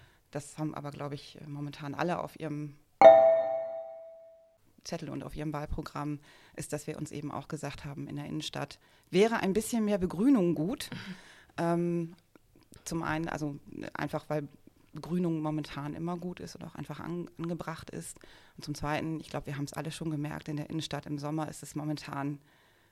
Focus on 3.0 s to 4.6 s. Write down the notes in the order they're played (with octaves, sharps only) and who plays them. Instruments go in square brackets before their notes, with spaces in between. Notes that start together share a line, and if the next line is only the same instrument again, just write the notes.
[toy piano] E5 G5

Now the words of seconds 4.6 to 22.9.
Zettel und auf ihrem Wahlprogramm, ist, dass wir uns eben auch gesagt haben, in der Innenstadt wäre ein bisschen mehr Begrünung gut. Ähm, zum einen, also einfach, weil Begrünung momentan immer gut ist und auch einfach an, angebracht ist. Und zum Zweiten, ich glaube, wir haben es alle schon gemerkt, in der Innenstadt im Sommer ist es momentan